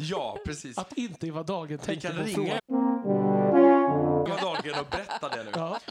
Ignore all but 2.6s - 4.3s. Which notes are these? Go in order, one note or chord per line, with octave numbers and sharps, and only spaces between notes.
A#3 C4
B2 D3 G3
C#4 F4
F2 D3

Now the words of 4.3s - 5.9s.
Eva Dahlgren och berätta det nu. Ja.